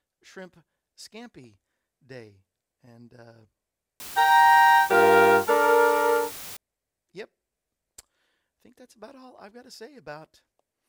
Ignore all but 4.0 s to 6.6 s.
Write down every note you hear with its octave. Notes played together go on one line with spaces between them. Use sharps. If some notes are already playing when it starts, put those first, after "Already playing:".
G5 A#5
G2 F4 G4 A#4
D4 A4 A#4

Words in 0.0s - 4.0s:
Shrimp Scampi Day. And uh,